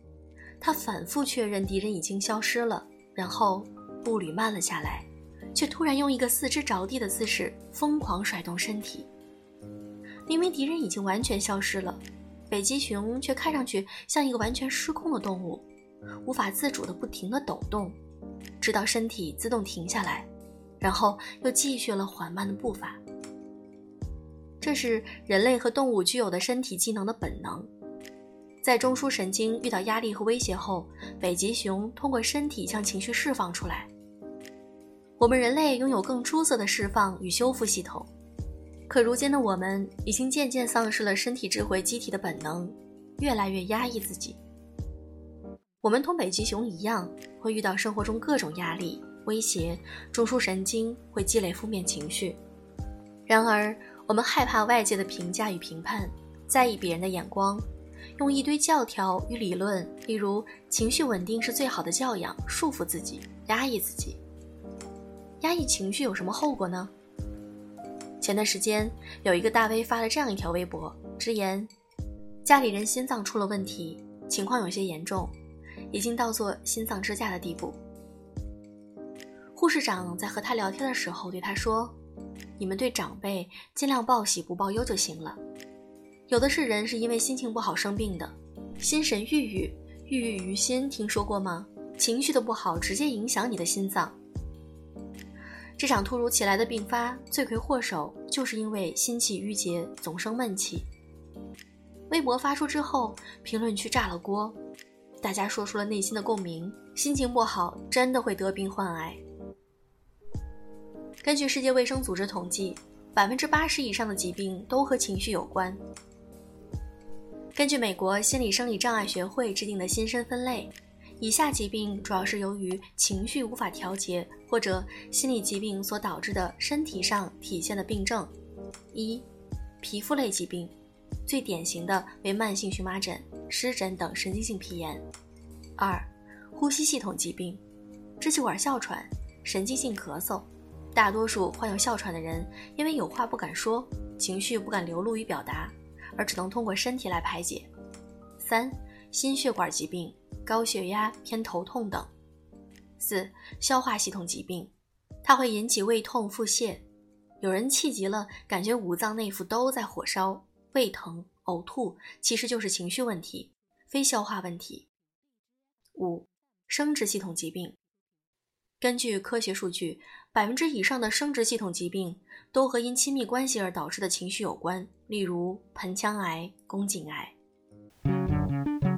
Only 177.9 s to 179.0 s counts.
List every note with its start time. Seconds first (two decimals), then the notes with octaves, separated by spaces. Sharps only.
178.05 C#3 F#3
178.26 D#1 F#2 D3
178.49 C#3
178.66 D4
178.82 C#3 F#3